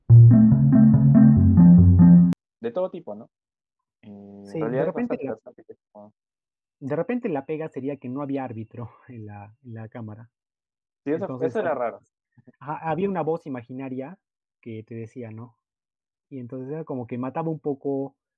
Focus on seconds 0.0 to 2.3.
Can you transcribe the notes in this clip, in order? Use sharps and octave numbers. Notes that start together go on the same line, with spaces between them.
A#2
A3 C4
C#3
A3 C4
C#3
A3 C4
F#2
F3 C4
F#2
F3 C4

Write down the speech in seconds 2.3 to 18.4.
de todo tipo, ¿no? Eh, en sí, de es repente bastante, la, bastante de repente la pega sería que no había árbitro en la, en la cámara. Sí, eso, Entonces eso era raro. ajá, había una voz imaginaria que te decía, ¿no? Y entonces era como que mataba un poco